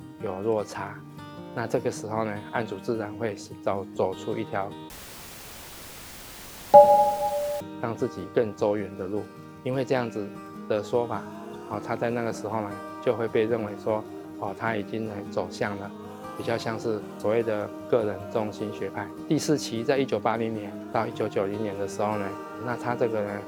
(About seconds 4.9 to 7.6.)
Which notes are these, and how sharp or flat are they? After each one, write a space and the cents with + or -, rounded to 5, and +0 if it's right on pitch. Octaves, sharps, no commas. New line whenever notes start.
D5 -10 G#5 +0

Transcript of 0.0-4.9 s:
有落差？那这个时候呢，案主自然会走走出一条